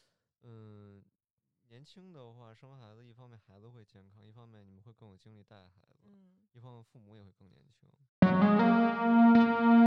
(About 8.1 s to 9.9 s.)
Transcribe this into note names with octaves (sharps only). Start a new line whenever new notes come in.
F#3
G#3
A#3
A#3